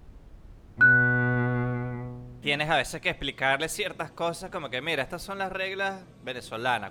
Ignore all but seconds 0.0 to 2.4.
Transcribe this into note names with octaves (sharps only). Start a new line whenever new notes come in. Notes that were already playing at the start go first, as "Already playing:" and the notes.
B2 F#6